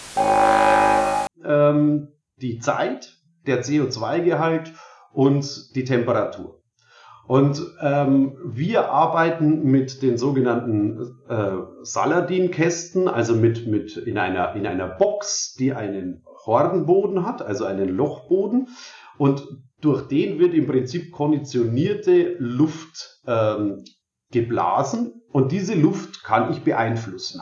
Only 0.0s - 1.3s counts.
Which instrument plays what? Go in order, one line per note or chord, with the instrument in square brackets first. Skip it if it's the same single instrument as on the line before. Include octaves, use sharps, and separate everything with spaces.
[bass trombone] G#1 [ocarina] C#5 [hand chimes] G5 [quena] G#5